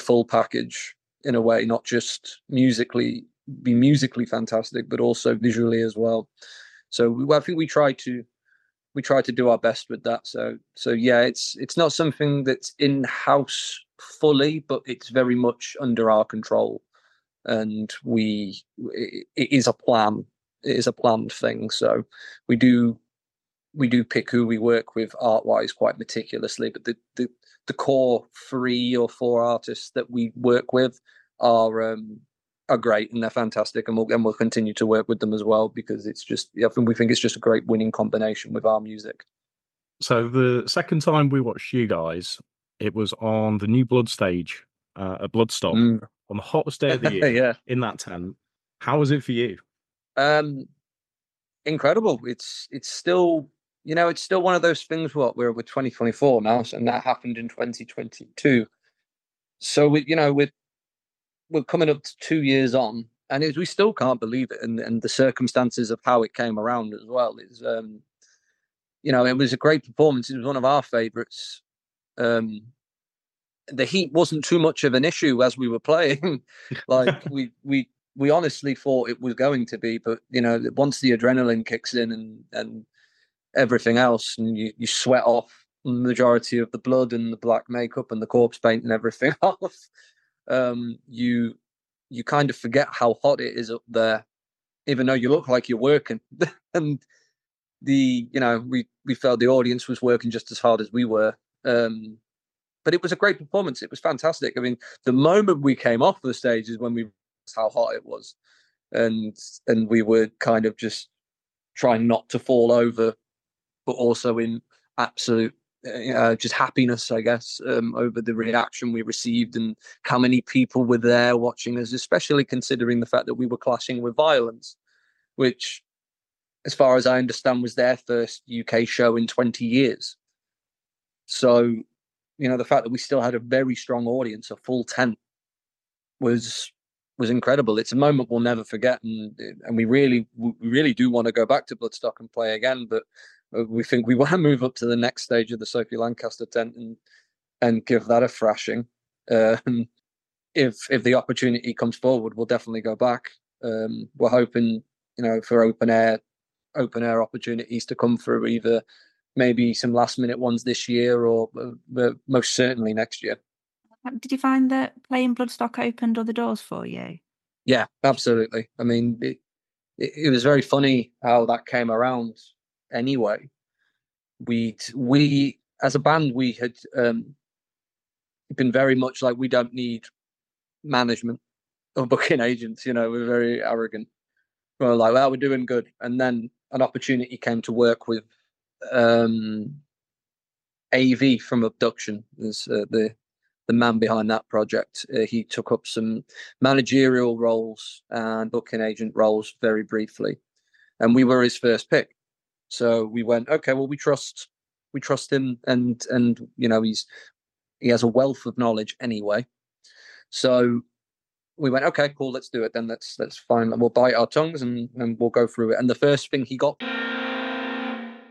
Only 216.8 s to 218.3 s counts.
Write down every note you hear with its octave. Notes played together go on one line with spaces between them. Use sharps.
A#3 C4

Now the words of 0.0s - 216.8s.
full package in a way, not just musically be musically fantastic, but also visually as well. So we, I think we try to we try to do our best with that. So so yeah, it's it's not something that's in house fully, but it's very much under our control, and we it, it is a plan. It is a planned thing. So we do we do pick who we work with art wise quite meticulously, but the, the the core three or four artists that we work with are um, are great and they're fantastic, and we'll and we'll continue to work with them as well because it's just I think we think it's just a great winning combination with our music. So the second time we watched you guys, it was on the new Blood stage uh, at Bloodstock mm. On the hottest day of the year. yeah, in that tent. How was it for you? Um, incredible. It's it's still you know, it's still one of those things. What we're with 2024 now, and that happened in 2022. So we, you know, we're we're coming up to two years on, and we still can't believe it, and and the circumstances of how it came around as well is, um, you know, it was a great performance. It was one of our favourites. Um, the heat wasn't too much of an issue as we were playing. like we we we honestly thought it was going to be, but you know, once the adrenaline kicks in and and everything else, and you, you sweat off the majority of the blood and the black makeup and the corpse paint and everything off. Um, you you kind of forget how hot it is up there, even though you look like you're working. and the you know we we felt the audience was working just as hard as we were. Um, but it was a great performance. It was fantastic. I mean, the moment we came off the stage is when we saw how hot it was, and and we were kind of just trying not to fall over but also in absolute uh, just happiness, I guess, um, over the reaction we received and how many people were there watching us, especially considering the fact that we were clashing with Vio-lence, which, as far as I understand, was their first UK show in 20 years. So, you know, the fact that we still had a very strong audience, a full tent, was was incredible. It's a moment we'll never forget, and and we really we really do want to go back to Bloodstock and play again, but uh, we think we want to move up to the next stage of the Sophie Lancaster tent and and give that a thrashing. Um, if if the opportunity comes forward, we'll definitely go back. Um, we're hoping, you know, for open air open air opportunities to come through either maybe some last minute ones this year or uh, most certainly next year. Did you find that playing Bloodstock opened other doors for you? Yeah, absolutely. I mean, it, it, it was very funny how that came around anyway. We'd, we as a band we had um, been very much like we don't need management or booking agents. You know, we're very arrogant. We're like, well, we're doing good, and then an opportunity came to work with um, AV from Abduction, as uh, the the man behind that project. Uh, he took up some managerial roles and booking agent roles very briefly, and we were his first pick. So we went, okay, well, we trust we trust him, and and you know he's he has a wealth of knowledge anyway. So we went, okay, cool, let's do it. Then let's let's find we'll bite our tongues and and we'll go through it. And the first thing he got